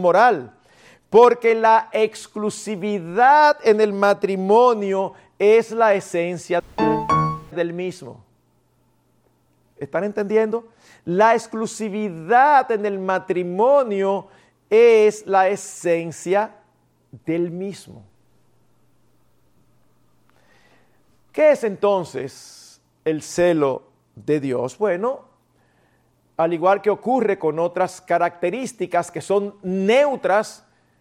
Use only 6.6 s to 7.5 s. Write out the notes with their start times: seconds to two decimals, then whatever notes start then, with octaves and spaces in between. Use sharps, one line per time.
6.78 D#3 A3 A5
7.09 D#2 C#6